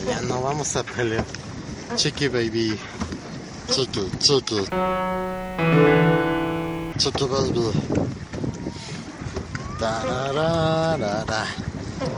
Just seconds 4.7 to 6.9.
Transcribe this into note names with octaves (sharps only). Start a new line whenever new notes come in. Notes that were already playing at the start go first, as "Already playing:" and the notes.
F#3
E3
D3
E3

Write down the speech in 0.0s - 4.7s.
ya no vamos a pelear. Chiqui baby. Chiqui, chiqui,